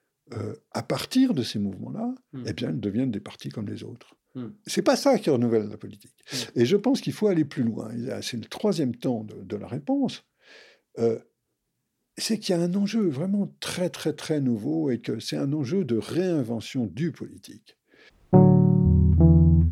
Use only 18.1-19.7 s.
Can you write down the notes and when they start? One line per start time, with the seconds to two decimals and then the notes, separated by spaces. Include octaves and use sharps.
18.33 A2 D3 F#3
18.85 E2
19.18 D3 E3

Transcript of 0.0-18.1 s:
euh, à partir de ces mouvements-là, hmm. eh bien, ils deviennent des partis comme les autres. Hmm. C'est pas ça qui renouvelle la politique. Hmm. Et je pense qu'il faut aller plus loin. C'est le troisième temps de, la réponse. Euh, c'est qu'il y a un enjeu vraiment très, très, très nouveau et que c'est un enjeu de réinvention du politique.